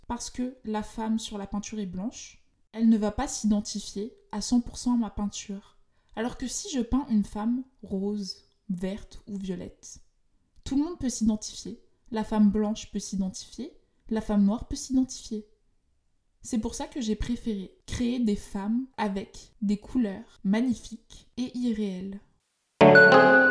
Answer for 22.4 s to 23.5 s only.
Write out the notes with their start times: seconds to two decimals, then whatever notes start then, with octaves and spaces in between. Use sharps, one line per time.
22.81 D3 F#3 A3
22.95 F#6
23.12 C4 G#4